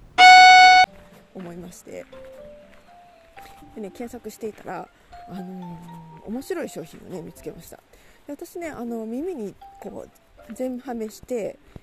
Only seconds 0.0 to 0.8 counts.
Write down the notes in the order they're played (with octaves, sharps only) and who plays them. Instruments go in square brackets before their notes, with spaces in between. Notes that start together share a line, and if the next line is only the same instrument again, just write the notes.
[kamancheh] F#5